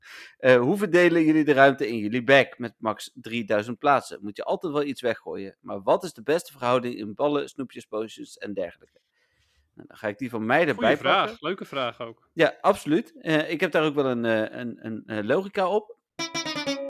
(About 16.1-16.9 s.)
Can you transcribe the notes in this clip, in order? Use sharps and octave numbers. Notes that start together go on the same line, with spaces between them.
E4
E4
D#4
D4
C#4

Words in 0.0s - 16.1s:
Eh, hoe verdelen jullie de ruimte in jullie bag met max 3000 plaatsen? Moet je altijd wel iets weggooien. Maar wat is de beste verhouding in ballen, snoepjes, potions en dergelijke? Nou, dan ga ik die van mij erbij Goeie vraag. pakken. Leuke vraag ook. Ja, absoluut. Eh, ik heb daar ook wel een, eh, een, een, logica op.